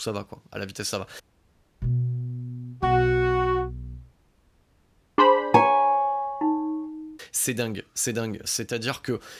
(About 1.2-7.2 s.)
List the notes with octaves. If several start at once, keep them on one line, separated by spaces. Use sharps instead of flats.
B2 B3
B1 F#4
D4 G#4 C5 G#5 B5
C#5 G#5 A#5
D#4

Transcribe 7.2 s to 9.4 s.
C'est dingue, c'est dingue. C'est-à-dire que